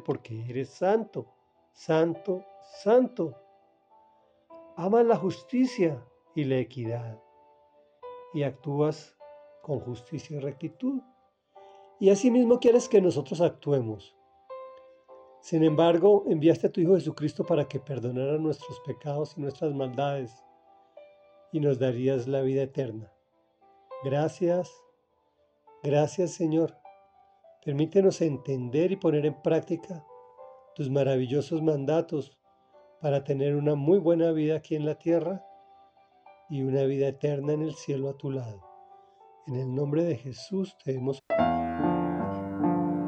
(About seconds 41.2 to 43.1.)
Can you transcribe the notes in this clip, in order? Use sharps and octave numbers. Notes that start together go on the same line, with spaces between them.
E5
E2 F5
D3 F3
G2
D3 F3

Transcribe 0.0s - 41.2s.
porque eres santo, santo, santo. Amas la justicia y la equidad y actúas con justicia y rectitud y asimismo quieres que nosotros actuemos. Sin embargo, enviaste a tu Hijo Jesucristo para que perdonara nuestros pecados y nuestras maldades y nos darías la vida eterna. Gracias, gracias Señor. Permítenos entender y poner en práctica tus maravillosos mandatos para tener una muy buena vida aquí en la tierra y una vida eterna en el cielo a tu lado. En el nombre de Jesús te hemos